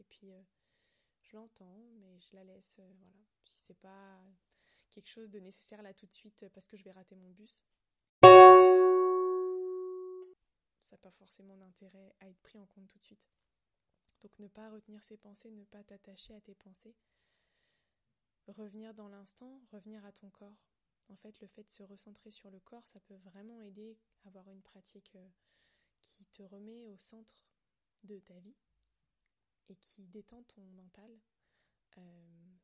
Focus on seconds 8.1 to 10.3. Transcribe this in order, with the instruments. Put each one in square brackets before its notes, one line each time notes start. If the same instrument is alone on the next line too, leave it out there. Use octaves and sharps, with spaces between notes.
[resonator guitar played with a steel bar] F#4 C#5